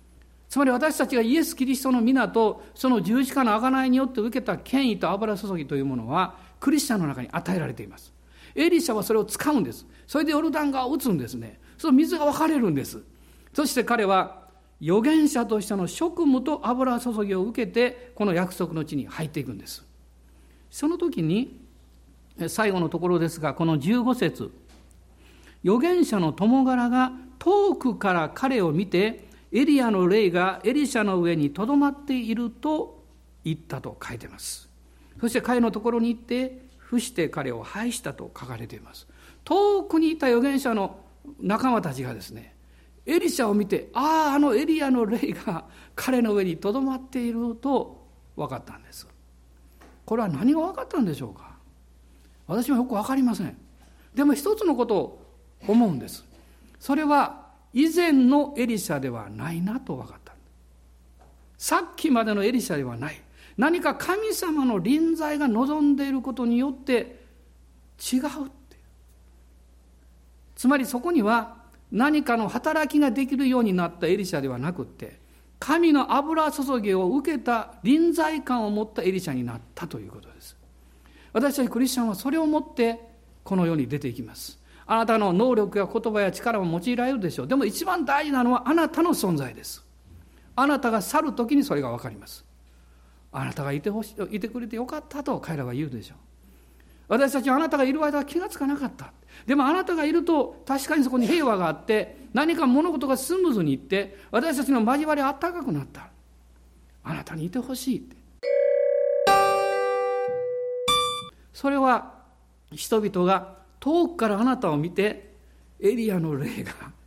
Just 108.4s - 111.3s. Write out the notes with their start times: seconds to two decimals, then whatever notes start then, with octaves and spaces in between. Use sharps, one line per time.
108.43 B4 C#5 D5
109.27 G4
109.72 B4
110.88 D6